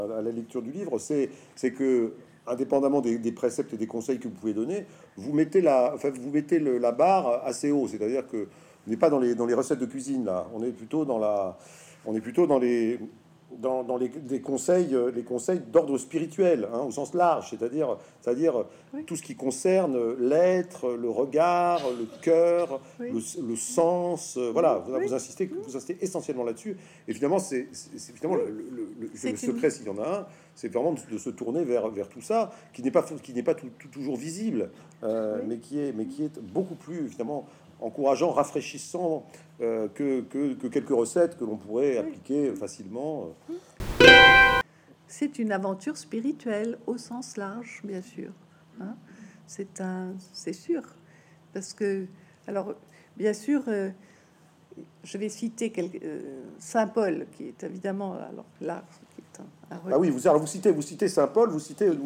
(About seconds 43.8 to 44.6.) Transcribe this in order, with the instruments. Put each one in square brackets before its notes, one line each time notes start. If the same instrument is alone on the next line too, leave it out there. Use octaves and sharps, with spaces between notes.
[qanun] B4
C5
G5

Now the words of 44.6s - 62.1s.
C'est une aventure spirituelle au sens large, bien sûr. Hein. c'est un, c'est sûr, parce que, alors, bien sûr, euh, je vais citer euh, Saint Paul, qui est évidemment, alors là, ah oui, vous, vous citez, vous citez Saint Paul, vous citez